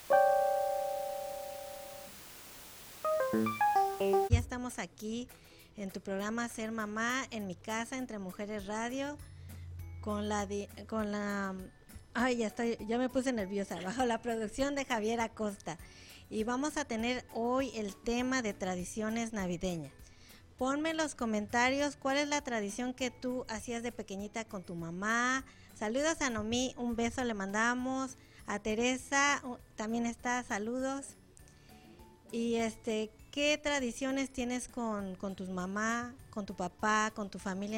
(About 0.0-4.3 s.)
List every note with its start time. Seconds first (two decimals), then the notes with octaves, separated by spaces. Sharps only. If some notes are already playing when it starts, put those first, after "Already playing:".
0.10 C#5 D5 G5
3.05 D#5
3.20 C5
3.33 A2
3.46 D6
3.61 G#5
3.75 G4
4.00 G3
4.13 G4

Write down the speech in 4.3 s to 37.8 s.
Ya estamos aquí en tu programa Ser Mamá en mi casa entre Mujeres Radio con la con la ay ya estoy ya me puse nerviosa bajo la producción de Javier Acosta y vamos a tener hoy el tema de tradiciones navideñas. Ponme en los comentarios cuál es la tradición que tú hacías de pequeñita con tu mamá. Saludos a Nomi, un beso le mandamos. A Teresa también está, saludos. Y este, ¿qué tradiciones tienes con, con tus mamá, con tu papá, con tu familia